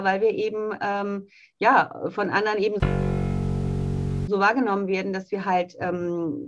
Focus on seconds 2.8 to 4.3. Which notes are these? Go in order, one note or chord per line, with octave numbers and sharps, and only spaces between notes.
F#1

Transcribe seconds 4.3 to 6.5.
so wahrgenommen werden, dass wir halt ähm,